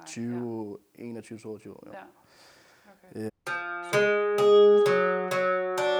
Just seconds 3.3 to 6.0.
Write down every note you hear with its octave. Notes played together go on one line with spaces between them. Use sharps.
F3
G#3
G#4
F#3
F#3
D4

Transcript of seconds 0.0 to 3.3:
20, ja. 21, 22 år. Ja. ja. Okay.